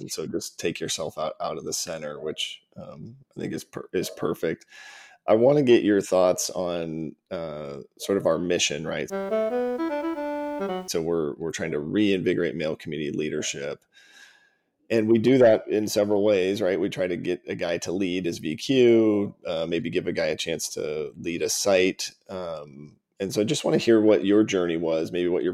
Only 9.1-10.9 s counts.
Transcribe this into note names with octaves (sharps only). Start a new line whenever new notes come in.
G3
A3
B3
E4
D4
E4
D4
G3
F#3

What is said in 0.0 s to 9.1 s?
And so just take yourself out, out of the center, which um, I think is, per, is perfect. I want to get your thoughts on uh, sort of our mission, right?